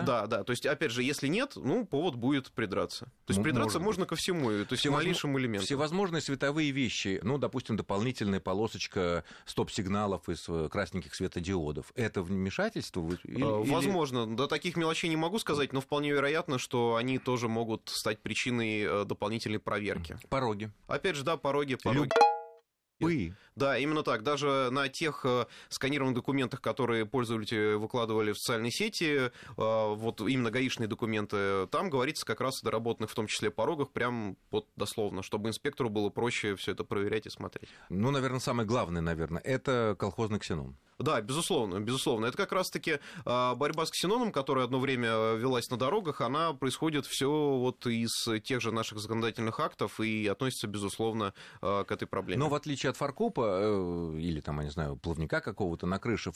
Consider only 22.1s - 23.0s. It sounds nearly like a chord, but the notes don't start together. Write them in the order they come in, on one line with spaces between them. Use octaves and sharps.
E5 A#4 G#5